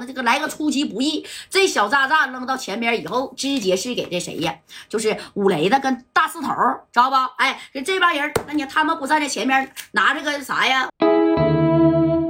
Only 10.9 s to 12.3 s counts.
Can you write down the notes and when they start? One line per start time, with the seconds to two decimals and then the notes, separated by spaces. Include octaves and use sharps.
11.02 E4 G#4
11.37 D#2 D3 E4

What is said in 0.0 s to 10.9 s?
那这个来个出其不意，这小炸炸扔到前边以后，直接是给这谁呀？就是五雷子跟大四头，知道不？哎，这这帮人，那你他们不站在前面拿着个啥呀？